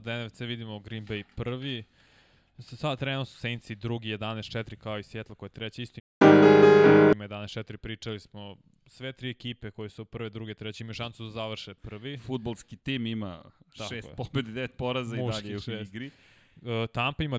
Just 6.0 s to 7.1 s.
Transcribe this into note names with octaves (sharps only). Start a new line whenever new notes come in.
G#2 D#3 G3 G4
G#4
G#4
G#2 D#3 G3